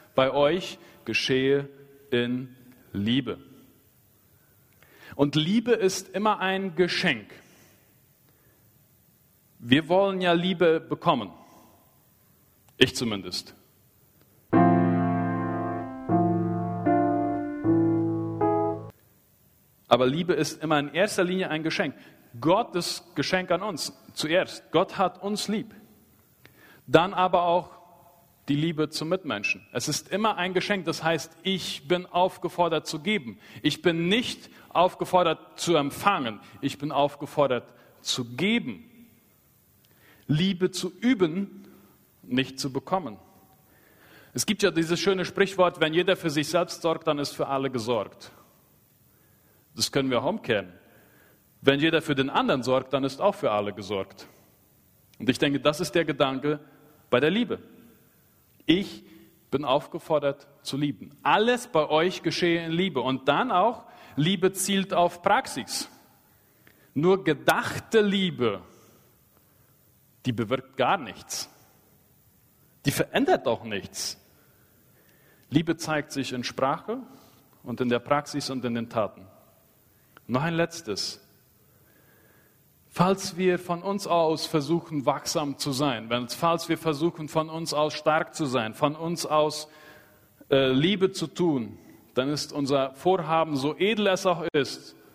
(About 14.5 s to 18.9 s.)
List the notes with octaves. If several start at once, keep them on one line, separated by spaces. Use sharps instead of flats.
A2 F3 C4 E4
A2 F3
D4 F4
A2 E3
E4 G#4